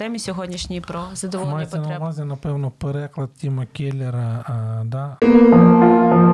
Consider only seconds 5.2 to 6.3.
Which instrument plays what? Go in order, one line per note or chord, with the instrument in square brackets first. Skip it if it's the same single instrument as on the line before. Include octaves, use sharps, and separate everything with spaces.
[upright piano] A#3 [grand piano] B3
[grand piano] F3
F4
F3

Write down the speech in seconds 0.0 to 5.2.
темі сьогоднішній про задоволення Мається на увазі, напевно, переклад Тіма Келлера. А, да?